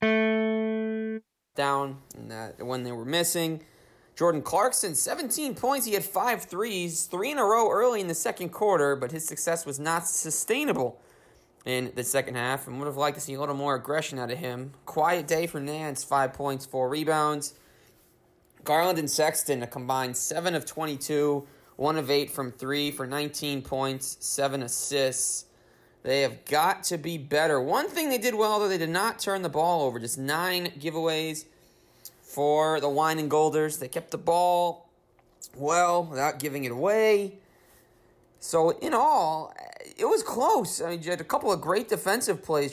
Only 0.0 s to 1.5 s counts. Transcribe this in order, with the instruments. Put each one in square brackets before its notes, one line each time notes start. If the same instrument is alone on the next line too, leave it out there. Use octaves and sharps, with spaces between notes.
[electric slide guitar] A3